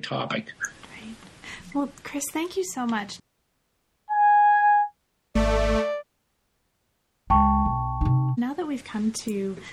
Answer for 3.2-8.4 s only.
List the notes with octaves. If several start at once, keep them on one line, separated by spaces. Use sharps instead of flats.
G#5
G#1 A3 D5
C#2 G5 A5 C#6
B1
C3 D#4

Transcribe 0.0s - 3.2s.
topic. Well, Chris, thank you so much.